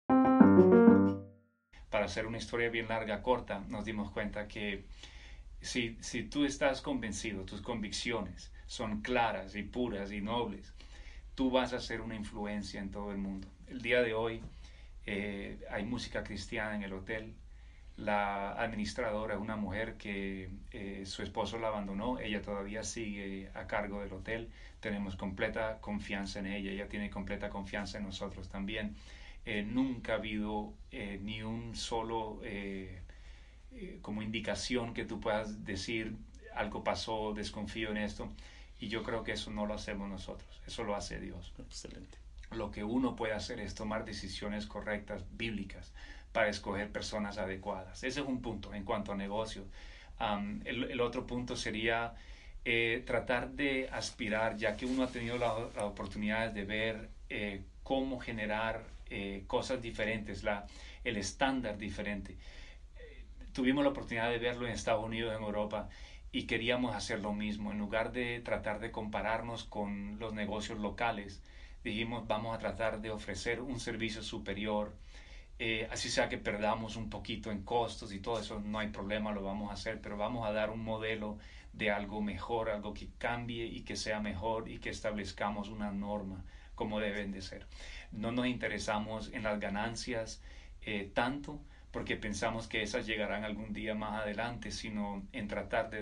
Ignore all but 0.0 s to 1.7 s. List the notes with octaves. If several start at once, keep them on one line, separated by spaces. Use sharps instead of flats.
C4
C4
G2
F#3
A#3
G2